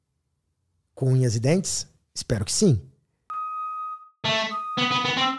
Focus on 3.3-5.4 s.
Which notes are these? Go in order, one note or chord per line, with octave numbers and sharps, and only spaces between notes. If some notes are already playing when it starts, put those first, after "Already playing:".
Already playing: D#6
A3
D#6
B3
B3
B3
C4
E6